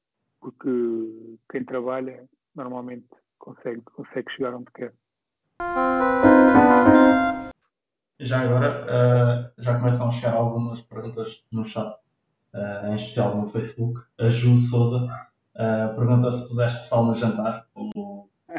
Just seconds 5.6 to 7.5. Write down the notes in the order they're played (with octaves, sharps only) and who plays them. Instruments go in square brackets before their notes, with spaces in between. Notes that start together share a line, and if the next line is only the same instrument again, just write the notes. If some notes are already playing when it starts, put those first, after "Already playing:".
Already playing: [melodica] F4
C4
B4
[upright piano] C4 D#4 [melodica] F4
[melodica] B4
[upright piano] B3 D4
[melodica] F4
[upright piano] C4 D#4
[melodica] F5